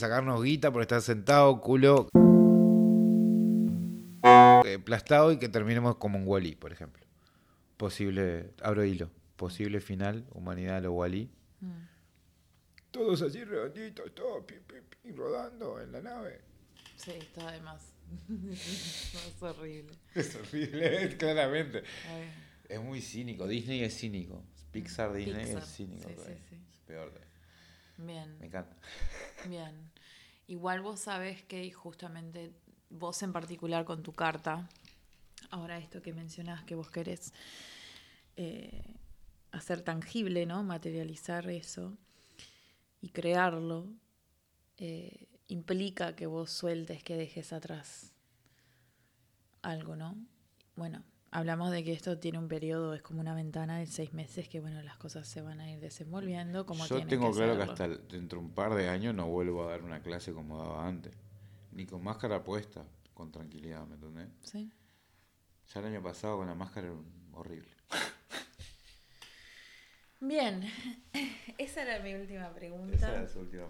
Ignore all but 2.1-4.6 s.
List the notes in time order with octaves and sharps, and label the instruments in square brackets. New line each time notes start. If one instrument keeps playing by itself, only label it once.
[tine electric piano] F3 [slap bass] A3
[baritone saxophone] B2 [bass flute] F#5